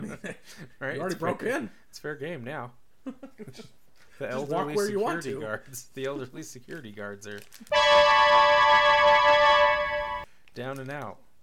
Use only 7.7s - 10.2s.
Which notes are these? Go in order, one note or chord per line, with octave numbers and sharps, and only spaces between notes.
D5 A5 B5 C#6 G#6